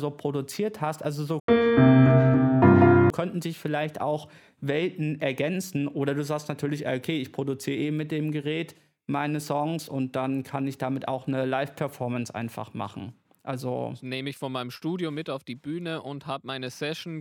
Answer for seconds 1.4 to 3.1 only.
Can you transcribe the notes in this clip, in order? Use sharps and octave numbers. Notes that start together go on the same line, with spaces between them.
A#3
C3
C3
C3
G2 F4
F4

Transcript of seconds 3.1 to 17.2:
könnten sich vielleicht auch Welten ergänzen. Oder du sagst natürlich, okay, ich produziere eh mit dem Gerät meine Songs und dann kann ich damit auch eine Live-Performance einfach machen. Also das nehme ich von meinem Studio mit auf die Bühne und habe meine Session